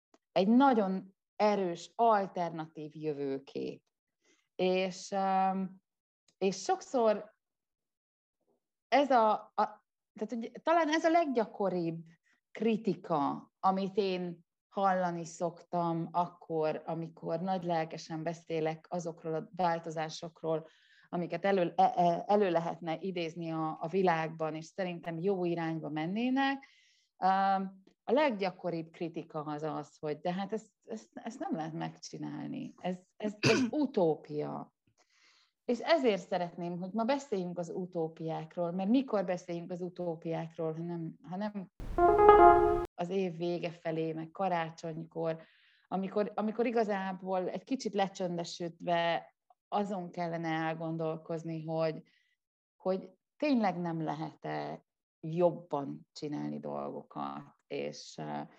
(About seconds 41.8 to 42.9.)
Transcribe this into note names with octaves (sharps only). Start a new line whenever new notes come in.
F4
G#4
G#4
G#4
F4